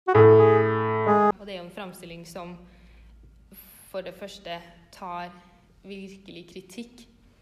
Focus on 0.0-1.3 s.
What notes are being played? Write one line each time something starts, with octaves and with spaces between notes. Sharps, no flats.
F#4
A2 A3 G#4
G#4
G#3 G#4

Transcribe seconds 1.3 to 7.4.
Og det er jo en framstilling som for det første tar virkelig kritikk